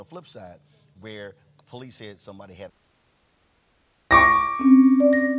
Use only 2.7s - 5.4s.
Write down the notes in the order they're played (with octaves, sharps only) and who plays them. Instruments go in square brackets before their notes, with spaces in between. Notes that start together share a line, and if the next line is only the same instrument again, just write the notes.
[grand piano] C#6 D6 A#6
[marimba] C4 C#4
D5
A#6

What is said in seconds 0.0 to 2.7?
flip side where police said somebody had